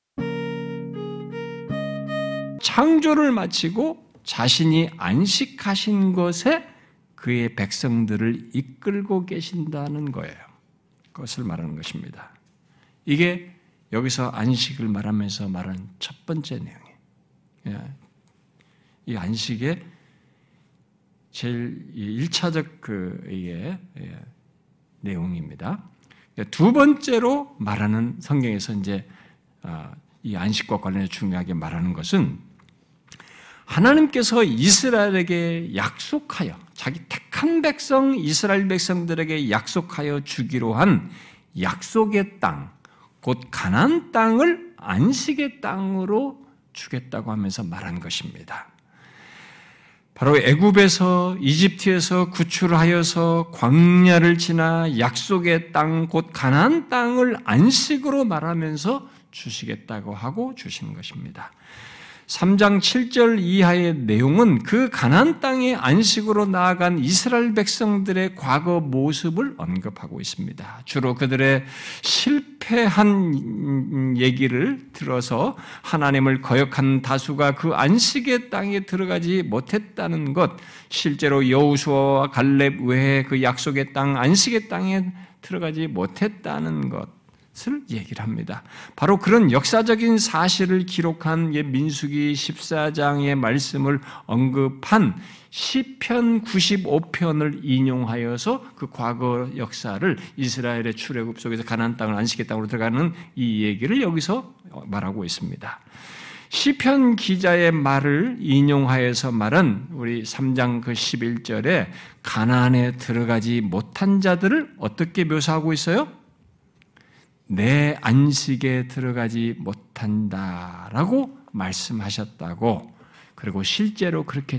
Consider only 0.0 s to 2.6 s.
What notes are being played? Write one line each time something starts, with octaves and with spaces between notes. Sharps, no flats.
C#3 F3 A#3 C#4 A#4
G#4
A#4
C#3 G#3 C#4 D#5
D#5